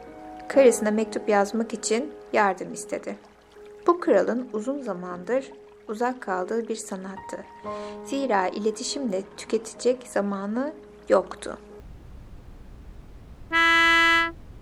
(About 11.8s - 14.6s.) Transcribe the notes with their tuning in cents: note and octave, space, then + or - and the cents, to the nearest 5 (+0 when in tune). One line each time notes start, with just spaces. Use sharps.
E4 +15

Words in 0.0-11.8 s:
karısına mektup yazmak için yardım istedi. Bu kralın uzun zamandır uzak kaldığı bir sanattı. Zira iletişimle tüketecek zamanı yoktu.